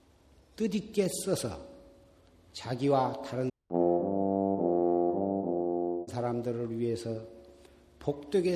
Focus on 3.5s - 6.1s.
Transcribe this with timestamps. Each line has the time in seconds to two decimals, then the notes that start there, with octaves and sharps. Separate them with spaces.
3.71 F2
4.00 G2
4.57 F2
5.13 G2
5.43 F2